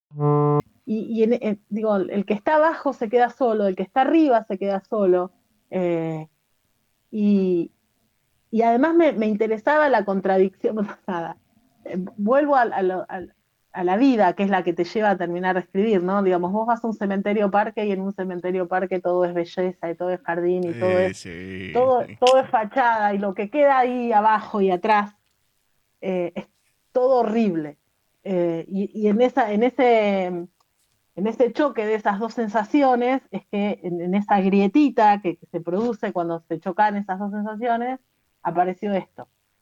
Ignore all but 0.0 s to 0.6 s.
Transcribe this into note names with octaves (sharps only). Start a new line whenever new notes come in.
D3